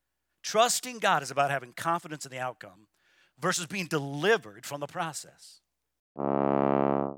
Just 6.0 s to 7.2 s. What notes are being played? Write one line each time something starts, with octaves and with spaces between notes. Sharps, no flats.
C#2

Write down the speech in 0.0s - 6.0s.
Trusting God is about having confidence in the outcome versus being delivered from the process.